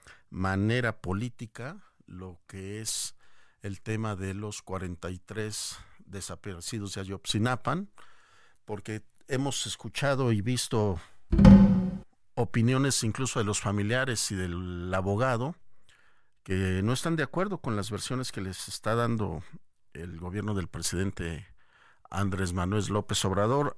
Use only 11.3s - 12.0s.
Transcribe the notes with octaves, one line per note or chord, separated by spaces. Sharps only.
E4
F#3
F3
F#3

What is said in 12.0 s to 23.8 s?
opiniones incluso de los familiares y del abogado que no están de acuerdo con las versiones que les está dando el gobierno del presidente Andrés Manuel López Obrador.